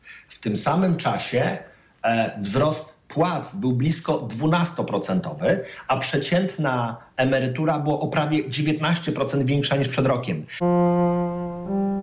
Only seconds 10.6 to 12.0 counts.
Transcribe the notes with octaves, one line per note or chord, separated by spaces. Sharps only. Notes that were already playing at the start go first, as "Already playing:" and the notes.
Already playing: F3
G3